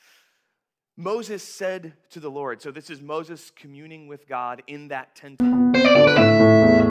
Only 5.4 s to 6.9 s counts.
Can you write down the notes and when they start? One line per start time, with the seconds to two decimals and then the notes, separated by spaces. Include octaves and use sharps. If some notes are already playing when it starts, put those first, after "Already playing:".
Already playing: B3
5.53 B3
5.73 C4 C5
5.85 D5
5.95 D3 D5
6.07 B4
6.17 A2 E5
6.40 A2
6.62 E2